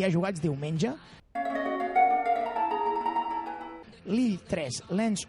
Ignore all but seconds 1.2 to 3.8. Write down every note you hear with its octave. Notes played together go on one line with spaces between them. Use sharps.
C#4 F5
E5
C#4
D#5
F#4 D#5
C#4 F5
A#4 F#5
D4
A#4 F5
E5
D4
A#5
E4 A5
G#4 A#5
E4 A#5
A5
E4 A#5
E4 A#5
E4 A5
B4 G#5
E4